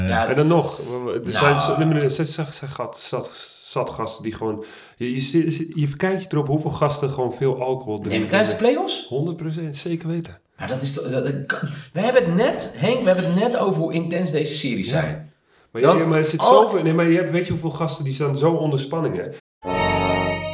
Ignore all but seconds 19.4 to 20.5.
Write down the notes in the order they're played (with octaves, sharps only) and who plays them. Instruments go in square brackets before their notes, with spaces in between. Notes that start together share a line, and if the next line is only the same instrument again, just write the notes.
[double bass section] F#1 E3 C#4 [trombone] F#2 [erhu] A4 [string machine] D#5 A#5 C#7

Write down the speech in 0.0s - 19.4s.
eh, Ja, En dan nog, er Nou. zijn, er gat- zat, zat gasten die gewoon... Je, je, je, je verkijkt je erop hoeveel gasten gewoon veel alcohol Nee, maar drinken. tijdens de play-offs? 100% zeker weten. Maar dat is dat- dat we hebben het net, Henk, we hebben het net over hoe intens deze series zijn. Maar, Dan- je, maar er zit Oh. zoveel... Nee, maar je hebt, weet je hoeveel gasten die staan zo onder spanning, hè?